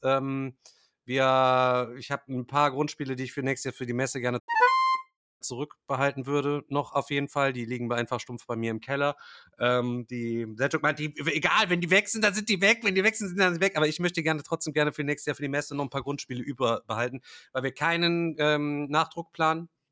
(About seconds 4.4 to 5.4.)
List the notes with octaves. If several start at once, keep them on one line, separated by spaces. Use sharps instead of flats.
A#5
A5
B4
C6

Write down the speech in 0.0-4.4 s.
Ähm, wir, ich habe ein paar Grundspiele, die ich für nächstes Jahr für die Messe gerne